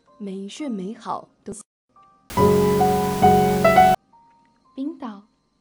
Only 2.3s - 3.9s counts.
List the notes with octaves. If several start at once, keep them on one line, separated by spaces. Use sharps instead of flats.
F#2 C#3 G#3 B5
F#5
F#2 C#3 G#3 F#5
E5
F#5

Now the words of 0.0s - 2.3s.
每一瞬美好都